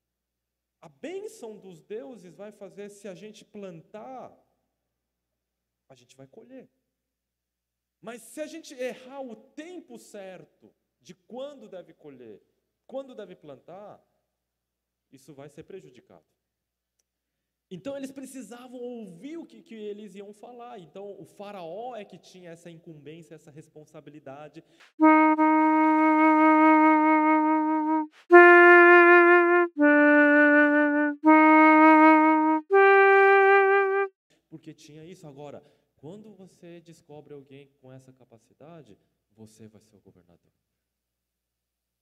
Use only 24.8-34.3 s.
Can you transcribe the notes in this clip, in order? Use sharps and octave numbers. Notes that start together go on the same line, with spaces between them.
D#4
D#4
F4
D4
D#4
G4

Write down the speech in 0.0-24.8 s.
a bênção dos deuses vai fazer se a gente plantar, a gente vai colher. Mas se a gente errar o tempo certo de quando deve colher, quando deve plantar, isso vai ser prejudicado. Então eles precisavam ouvir o que, que, eles iam falar. Então o faraó é que tinha essa incumbência, essa responsabilidade,